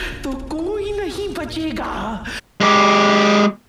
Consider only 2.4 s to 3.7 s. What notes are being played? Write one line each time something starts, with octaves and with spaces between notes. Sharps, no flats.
G#3 G4